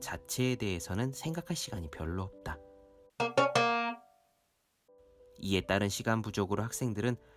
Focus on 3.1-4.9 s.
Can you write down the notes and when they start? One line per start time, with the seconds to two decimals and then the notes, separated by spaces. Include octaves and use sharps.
3.20 A#3
3.38 C#4
3.55 A#3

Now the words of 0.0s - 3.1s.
자체에 대해서는 생각할 시간이 별로 없다.